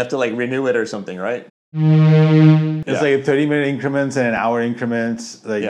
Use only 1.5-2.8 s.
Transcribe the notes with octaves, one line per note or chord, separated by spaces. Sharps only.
D#3